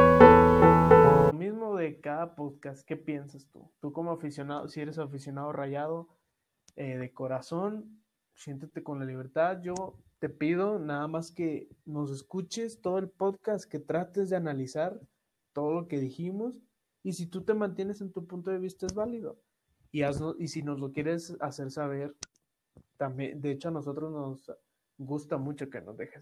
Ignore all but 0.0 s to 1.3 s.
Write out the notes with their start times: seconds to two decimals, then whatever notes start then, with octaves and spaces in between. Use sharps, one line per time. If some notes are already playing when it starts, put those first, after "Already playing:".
Already playing: E2 B4 C#5
0.20 E2 A4 B4
0.62 E3 A4 B4
0.91 A4 B4
1.04 C#3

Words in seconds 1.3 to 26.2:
mismo de cada podcast. ¿Qué piensas tú? Tú como aficionado, si eres aficionado rayado eh, de corazón, siéntete con la libertad. Yo te pido nada más que nos escuches todo el podcast, que trates de analizar todo lo que dijimos. Y si tú te mantienes en tu punto de vista es válido. Y, y si nos lo quieres hacer saber, también, de hecho, a nosotros nos gusta mucho que nos dejes